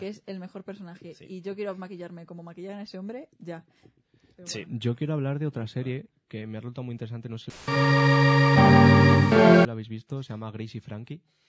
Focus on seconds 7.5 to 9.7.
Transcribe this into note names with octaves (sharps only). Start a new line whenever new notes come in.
C#3 A#4 D6
G2 A#3 G5
F3 A3 F4 G4 C#5